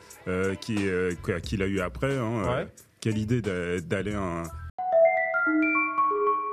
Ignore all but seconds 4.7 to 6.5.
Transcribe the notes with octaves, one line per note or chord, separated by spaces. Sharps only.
F#5
E5
C7
B6
F6
D#4
D7
C#6
C#6
G#4
C#6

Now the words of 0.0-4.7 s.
euh, qui, qu'il a eu après. Hein, Ouais. Quelle idée d'a- d'aller